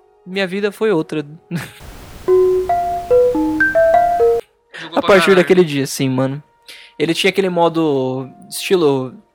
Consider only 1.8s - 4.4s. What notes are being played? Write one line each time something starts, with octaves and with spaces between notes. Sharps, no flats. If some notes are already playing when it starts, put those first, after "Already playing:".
F#4
F5
B4
D#4
G6
E5
F5
A#4